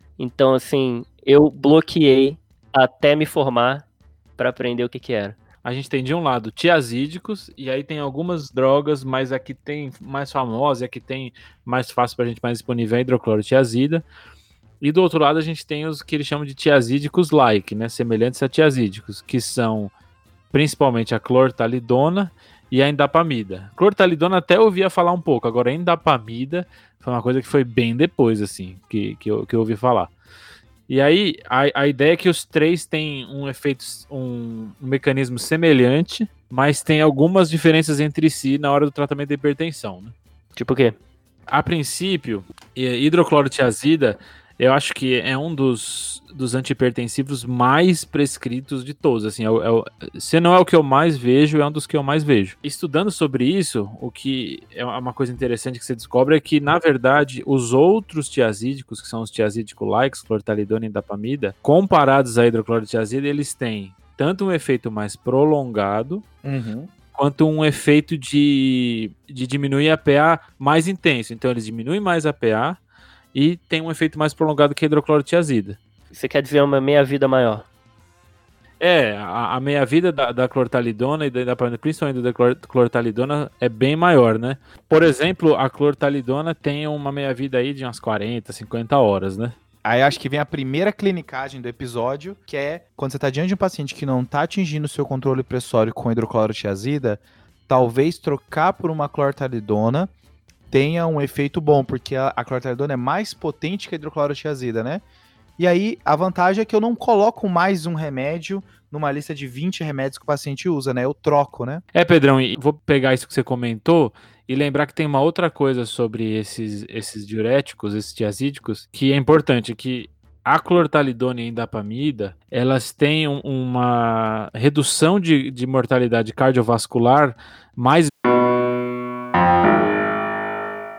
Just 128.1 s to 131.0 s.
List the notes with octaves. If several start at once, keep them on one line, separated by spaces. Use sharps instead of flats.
B2
F2
G#1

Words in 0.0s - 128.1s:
Então, assim, eu bloqueei até me formar para aprender o que que era. A gente tem de um lado tiazídicos, e aí tem algumas drogas, mas a que tem mais famosa, a que tem mais fácil para a gente mais disponível é a hidroclorotiazida. E do outro lado a gente tem os que eles chamam de tiazídicos like, né, semelhantes a tiazídicos, que são principalmente a clortalidona e a indapamida. Clortalidona até ouvia falar um pouco, agora a indapamida foi uma coisa que foi bem depois, assim, que, que, eu, que eu ouvi falar. E aí, a, a ideia é que os três têm um efeito, um, um mecanismo semelhante, mas tem algumas diferenças entre si na hora do tratamento da hipertensão, né? Tipo o quê? A princípio, hidroclorotiazida eu acho que é um dos, dos antihipertensivos mais prescritos de todos. Assim, é, é, se não é o que eu mais vejo, é um dos que eu mais vejo. Estudando sobre isso, o que é uma coisa interessante que você descobre é que, na verdade, os outros tiazídicos, que são os tiazídico-likes, clortalidona e dapamida, comparados à hidroclorotiazida, eles têm tanto um efeito mais prolongado, uhum quanto um efeito de, de diminuir a PA mais intenso. Então, eles diminuem mais a PA, e tem um efeito mais prolongado que a hidroclorotiazida. Você quer dizer uma meia-vida maior? É, a, a meia-vida da, da, clortalidona e da, da principalmente da clortalidona é bem maior, né? Por exemplo, a clortalidona tem uma meia-vida aí de umas 40, 50 horas, né? Aí acho que vem a primeira clinicagem do episódio, que é quando você está diante de um paciente que não está atingindo o seu controle pressório com hidroclorotiazida, talvez trocar por uma clortalidona tenha um efeito bom, porque a, a é mais potente que a hidroclorotiazida, né? E aí, a vantagem é que eu não coloco mais um remédio numa lista de 20 remédios que o paciente usa, né? Eu troco, né? É, Pedrão, e vou pegar isso que você comentou e lembrar que tem uma outra coisa sobre esses, esses diuréticos, esses tiazídicos, que é importante, que a clortalidona e a indapamida, elas têm uma redução de, de mortalidade cardiovascular mais